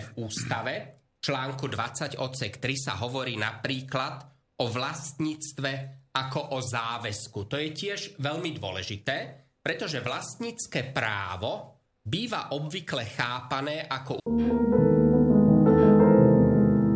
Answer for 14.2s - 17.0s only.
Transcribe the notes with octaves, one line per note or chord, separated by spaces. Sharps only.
D#2 A#4
B3
A#4
G#3
A4 B4
D#3
D#2
B3
G#3
D#3
E2 A4 B4
G#3
E3 A#4 C5
C3
E2
G#3
E3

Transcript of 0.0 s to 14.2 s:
v ústave. V článku 20 odsek 3 sa hovorí napríklad o vlastníctve ako o záväzku. To je tiež veľmi dôležité, pretože vlastnícke právo býva obvykle chápané ako